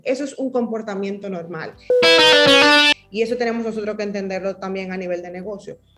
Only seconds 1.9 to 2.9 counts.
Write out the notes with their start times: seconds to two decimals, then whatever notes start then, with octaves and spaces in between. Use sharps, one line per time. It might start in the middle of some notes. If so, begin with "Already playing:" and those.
Already playing: B4
2.04 E4
2.19 D#4
2.32 D4
2.47 C#4
2.61 D4